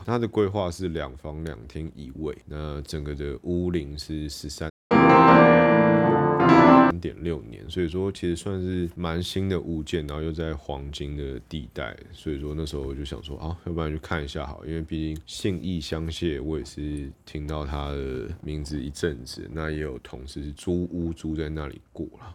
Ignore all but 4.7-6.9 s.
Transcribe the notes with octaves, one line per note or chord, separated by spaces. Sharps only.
F2 C3 E3 A#3
C4
E2 E3 A#3 D4
A2 E3
F2 D3 F3
E2 C3 F3 F4
E4
D4
C4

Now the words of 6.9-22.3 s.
三点六年，所以说其实算是蛮新的物件，然后又在黄金的地带，所以说那时候我就想说啊，要不然去看一下好，因为毕竟信义香榭，我也是听到他的名字一阵子，那也有同事是租屋租在那里过了。